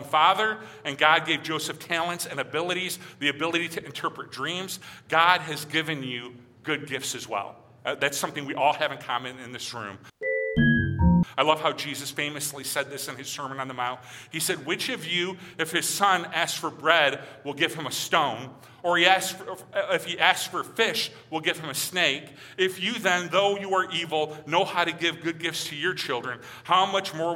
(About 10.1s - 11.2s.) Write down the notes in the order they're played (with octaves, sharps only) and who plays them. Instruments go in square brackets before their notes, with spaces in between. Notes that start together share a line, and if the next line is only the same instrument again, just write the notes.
[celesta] A4 C5 B6
[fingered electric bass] D3 A3 A#3 [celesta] E4 G#6 G7
[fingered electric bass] G2 C#3 [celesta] G6
[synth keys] D#2 F3 [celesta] A#5